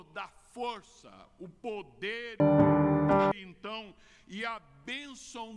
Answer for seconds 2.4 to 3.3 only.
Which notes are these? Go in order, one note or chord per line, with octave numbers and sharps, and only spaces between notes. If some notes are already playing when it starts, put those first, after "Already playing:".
Already playing: D#2 D3 G3 D4 D5
D#2 D3 G3 D4
G3 D4